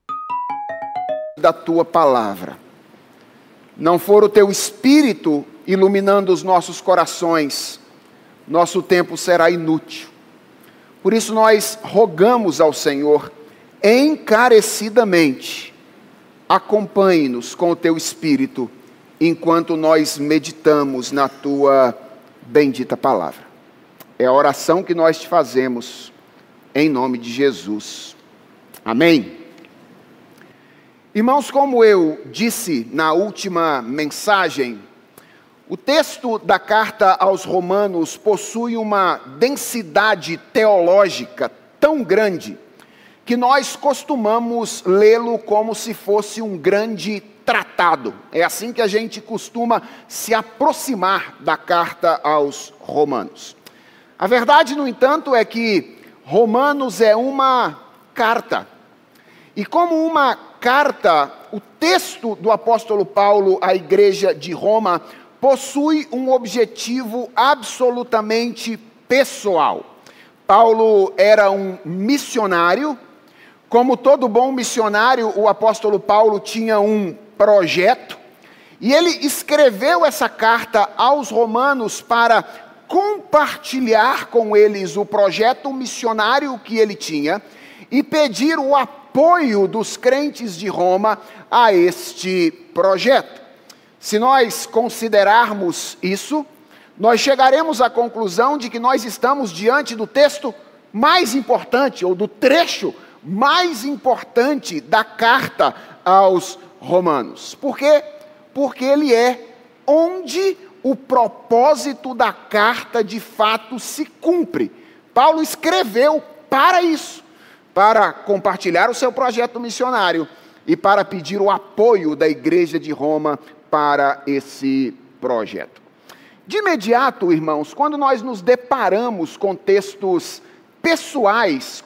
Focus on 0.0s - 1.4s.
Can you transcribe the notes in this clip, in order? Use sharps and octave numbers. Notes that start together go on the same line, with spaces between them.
D#6
B5
G#5
E5
G#5
F#5
D#5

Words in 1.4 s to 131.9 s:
da tua palavra. Não for o teu espírito iluminando os nossos corações, nosso tempo será inútil. Por isso nós rogamos ao Senhor encarecidamente, acompanhe-nos com o teu espírito enquanto nós meditamos na tua bendita palavra. É a oração que nós te fazemos em nome de Jesus. Amém. Irmãos, como eu disse na última mensagem, o texto da carta aos Romanos possui uma densidade teológica tão grande que nós costumamos lê-lo como se fosse um grande tratado. É assim que a gente costuma se aproximar da carta aos Romanos. A verdade, no entanto, é que Romanos é uma carta. E como uma carta, o texto do apóstolo Paulo à igreja de Roma possui um objetivo absolutamente pessoal. Paulo era um missionário, como todo bom missionário, o apóstolo Paulo tinha um projeto, e ele escreveu essa carta aos romanos para compartilhar com eles o projeto missionário que ele tinha e pedir o apoio apoio dos crentes de Roma a este projeto. Se nós considerarmos isso, nós chegaremos à conclusão de que nós estamos diante do texto mais importante, ou do trecho mais importante da carta aos Romanos. Por quê? Porque ele é onde o propósito da carta de fato se cumpre. Paulo escreveu para isso, para compartilhar o seu projeto missionário e para pedir o apoio da igreja de Roma para esse projeto. De imediato, irmãos, quando nós nos deparamos com textos pessoais